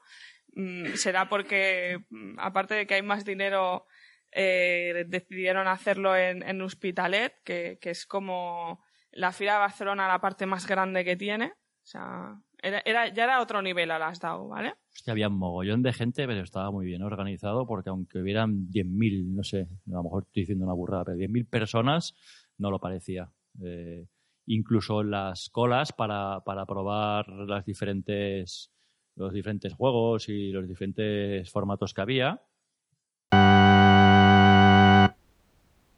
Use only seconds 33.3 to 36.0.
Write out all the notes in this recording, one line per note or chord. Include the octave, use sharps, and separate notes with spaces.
G2 F#5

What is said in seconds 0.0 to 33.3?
mm, será porque, mm, aparte de que hay más dinero, eh, decidieron hacerlo en, en Hospitalet, que, que es como la Fira de Barcelona la parte más grande que tiene. O sea, Era, era, ya era otro nivel a las DAO, ¿vale? Hostia, había un mogollón de gente, pero estaba muy bien organizado porque aunque hubieran 10.000, no sé, a lo mejor estoy diciendo una burrada, pero 10.000 personas no lo parecía. Eh, incluso las colas para, para probar las diferentes, los diferentes juegos y los diferentes formatos que había,